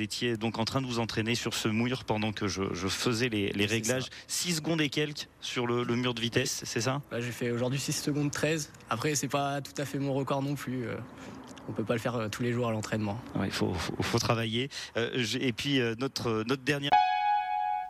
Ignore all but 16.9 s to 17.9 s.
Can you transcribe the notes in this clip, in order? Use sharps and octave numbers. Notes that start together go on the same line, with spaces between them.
F#5 G#5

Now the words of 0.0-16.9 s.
étiez donc en train de vous entraîner sur ce mur pendant que je, je faisais les, réglages. 6 secondes et quelques sur le, le mur de vitesse, c'est ça? Là, j'ai fait aujourd'hui 6 secondes 13. Après, c'est pas tout à fait mon record non plus. On peut pas le faire euh, tous les jours à l'entraînement. Ouais, Il faut, faut, faut travailler. Euh, et puis, euh, notre, notre dernier